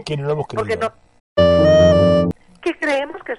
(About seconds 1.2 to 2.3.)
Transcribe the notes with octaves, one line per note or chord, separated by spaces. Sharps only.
F2 D5
D#3
D#5
F2
D5
F2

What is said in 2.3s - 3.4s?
que creemos que